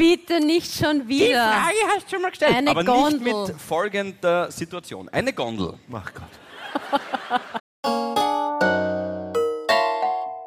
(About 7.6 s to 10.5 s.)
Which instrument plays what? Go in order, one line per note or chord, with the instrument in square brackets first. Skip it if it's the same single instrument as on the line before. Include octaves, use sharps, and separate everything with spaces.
[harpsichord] A#3 C#4
[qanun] D4 F#5 [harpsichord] G#4 G#5
[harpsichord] F#2 [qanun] D#4 F#5 [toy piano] C5
[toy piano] A#4 [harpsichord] B5
[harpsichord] F4 C#5 [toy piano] E5 F5 B5 [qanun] A5 C6
[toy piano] F#5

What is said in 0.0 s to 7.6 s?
bitte nicht schon wieder. hast du schon mal gestellt. Eine Aber Gondel. nicht mit folgender Situation. Eine Gondel Ach Gott.